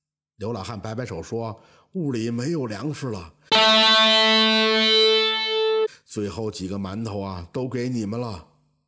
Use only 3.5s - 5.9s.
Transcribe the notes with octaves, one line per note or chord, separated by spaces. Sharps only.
A4 E5